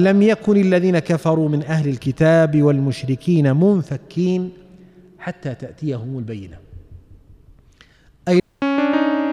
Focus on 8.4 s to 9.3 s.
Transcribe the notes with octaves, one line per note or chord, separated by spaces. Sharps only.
C#4
D4
D#4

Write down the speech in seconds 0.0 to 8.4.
لم يكن الذين كفروا من أهل الكتاب والمشركين منفكين حتى تأتيهم البينة. أي